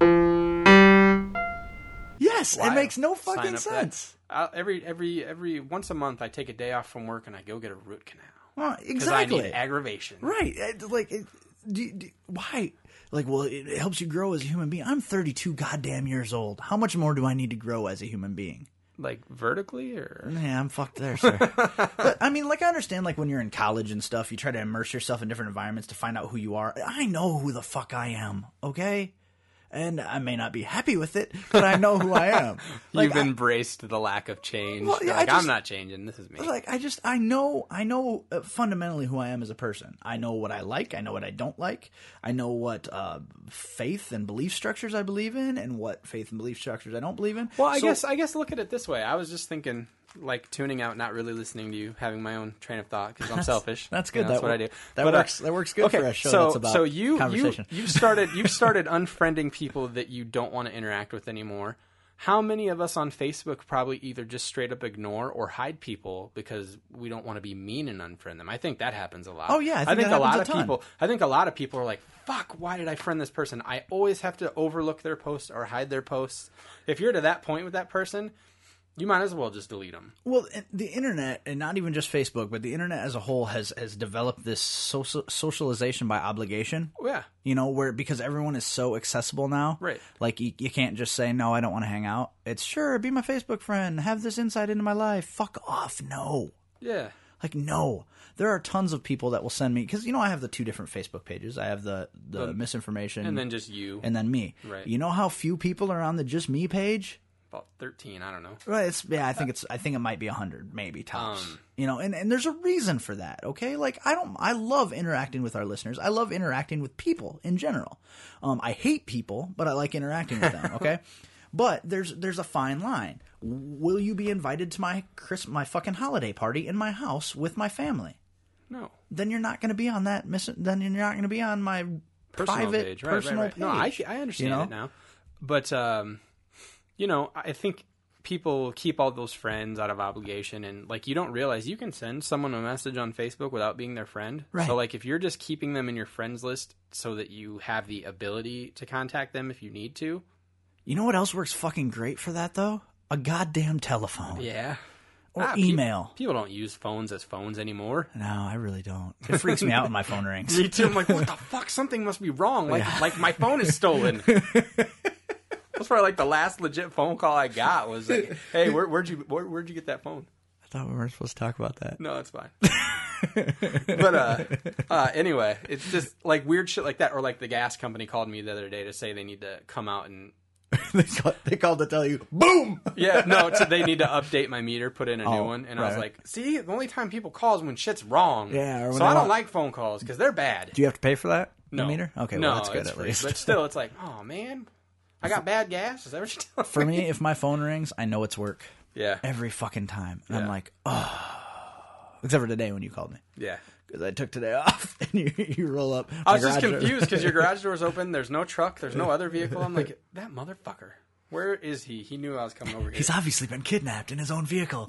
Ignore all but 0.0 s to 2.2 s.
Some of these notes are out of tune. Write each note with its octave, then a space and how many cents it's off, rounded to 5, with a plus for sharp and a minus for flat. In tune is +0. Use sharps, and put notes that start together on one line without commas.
F3 -35
G3 -10
F5 -20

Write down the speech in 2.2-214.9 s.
Yes, it makes no fucking up for that. sense. I'll, every every every once a month, I take a day off from work and I go get a root canal Well, because I exactly. need aggravation. Right. Uh, like, it, do, do, why? Like, well, it, it helps you grow as a human being. I'm 32 goddamn years old. How much more do I need to grow as a human being? Like vertically or Yeah, I'm fucked there, sir. but I mean, like I understand, like when you're in college and stuff, you try to immerse yourself in different environments to find out who you are. I know who the fuck I am, okay? And I may not be happy with it, but I know who I am. Like, you've I- embraced the lack of change. Well, yeah, I like just- I'm not changing. This is me. like I just I know I know uh, fundamentally who I am as a person. I know what I like. I know what I don't like. I know what uh, faith and belief structures I believe in, and what faith and belief structures I don't believe in. Well, I So- guess I guess look at it this way. I was just thinking, like tuning out, not really listening to you, having my own train of thought because I'm selfish. that's You good. know, that's That what I do. that But, uh, works- that works good for a show so, that's about so you conversation. you you've started you've started unfriending people that you don't want to interact with anymore. How many of us on Facebook probably either just straight up ignore or hide people because we don't want to be mean and unfriend them? I think that happens a lot. Oh, yeah, I think that a lot of a people. I think a lot of people are like, "Fuck, why did I friend this person?" I always have to overlook their posts or hide their posts. If you're to that point with that person, you might as well just delete them. Well, eh, the internet, and not even just Facebook, but the internet as a whole has has developed this social, socialization by obligation. Oh, yeah. You know, where because everyone is so accessible now, Right. Like you, you can't just say no, I don't want to hang out. It's sure be my Facebook friend, have this insight into my life. Fuck off, no. Yeah. Like no, there are tons of people that will send me because you know I have the two different Facebook pages. I have the the, misinformation, And then just you. and then me. Right. You know how few people are on the just me page. About 13, I don't know. Right. It's yeah. I think it's. I think it might be a hundred, maybe tops. Um, you know, and and there's a reason for that. Okay. Like I don't. I love interacting with our listeners. I love interacting with people in general. Um, I hate people, but I like interacting with them. Okay. But there's there's a fine line. Will you be invited to my Chris my fucking holiday party in my house with my family? No. Then you're not going to be on that. Miss, then you're not going to be on my Personal private page. Right, personal right, right. No, I, page. I understand you know? it now. But, um, you know, I think people keep all those friends out of obligation and like you don't realize you can send someone a message on Facebook without being their friend. Right. So like if you're just keeping them in your friends list so that you have the ability to contact them if you need to. You know what else works fucking great for that though? A goddamn telephone. Yeah. Or Ah, pe- email. people don't use phones as phones anymore. No, I really don't. It freaks me out when my phone rings. Me too. I'm like, what the fuck? Something must be wrong. Like, like my phone is stolen. That's probably like the last legit phone call I got was like, "Hey, where, where'd you where, where'd you get that phone?" I thought we weren't supposed to talk about that. No, it's fine. but uh, uh, anyway, it's just like weird shit like that, or like the gas company called me the other day to say they need to come out and they, call, they called to tell you, boom! yeah, no, to, they need to update my meter, put in a new one, and I was like, see, the only time people call is when shit's wrong. Yeah, or when so I don't want- like phone calls because they're bad. Do you have to pay for that? No meter? Okay, no, well, that's good at free. least. But still, it's like, oh man, I got bad gas. Is that what you're telling For me, if my phone rings, I know it's work. Yeah. Every fucking time. And I'm Yeah. like, oh. Except for today when you called me. Yeah. Because I took today off and you, you roll up. I was just confused because your garage door's open. There's no truck. There's no other vehicle. I'm like, that motherfucker. Where is he? He knew I was coming over here. He's obviously been kidnapped in his own vehicle.